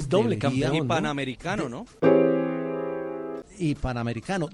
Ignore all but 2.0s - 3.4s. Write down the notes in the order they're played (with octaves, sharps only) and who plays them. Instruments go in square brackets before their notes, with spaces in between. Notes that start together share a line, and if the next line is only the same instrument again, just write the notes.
[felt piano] E3 C4 G4 G#4 C#5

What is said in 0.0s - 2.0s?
Es doble campeón. Y panamericano, ¿no?